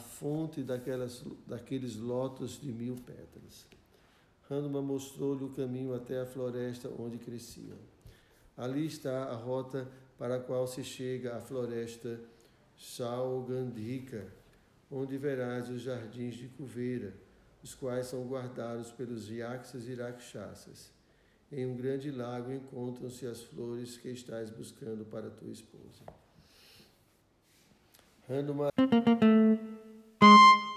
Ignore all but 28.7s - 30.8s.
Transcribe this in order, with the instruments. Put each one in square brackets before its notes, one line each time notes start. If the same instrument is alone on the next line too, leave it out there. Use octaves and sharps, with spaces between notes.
[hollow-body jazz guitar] C4
A#3
A#3
A3
[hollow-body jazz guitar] G#3 [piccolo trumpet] C6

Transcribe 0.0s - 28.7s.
fonte daquelas, daqueles lotos de mil pétalas. Hanuma mostrou-lhe o caminho até a floresta onde cresciam. Ali está a rota para a qual se chega à floresta Saugandhika, onde verás os jardins de Cuveira, os quais são guardados pelos Yaksas e Rakshasas. Em um grande lago encontram-se as flores que estás buscando para tua esposa. Hanuma